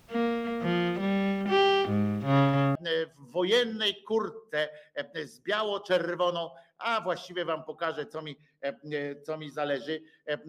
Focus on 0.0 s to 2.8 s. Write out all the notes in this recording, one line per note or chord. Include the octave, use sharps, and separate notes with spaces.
A#3
F3
G3
G4
G#2
C#3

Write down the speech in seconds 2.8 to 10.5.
w wojennej kurtce z biało-czerwoną, a właściwie wam pokażę, co mi, co mi zależy.